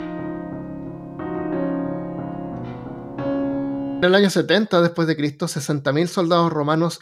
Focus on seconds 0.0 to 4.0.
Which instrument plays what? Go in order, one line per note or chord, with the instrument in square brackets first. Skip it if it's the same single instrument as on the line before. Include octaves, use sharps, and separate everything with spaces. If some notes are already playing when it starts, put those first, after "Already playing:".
Already playing: [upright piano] F3 D#4
C#2
C#2
C#2
F3 D#4 F#4
D#4
F3 C#4
C#3
C#2
B2
C#2
C#2 C#4
C#2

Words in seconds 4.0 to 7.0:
el año 70 después de Cristo, 60.000 soldados romanos